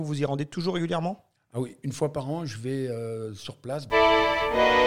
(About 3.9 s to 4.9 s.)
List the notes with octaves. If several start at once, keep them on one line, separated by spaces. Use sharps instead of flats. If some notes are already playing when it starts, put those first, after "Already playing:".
Already playing: E4 A4 D5
A#3 D4 F#4 B4 D#5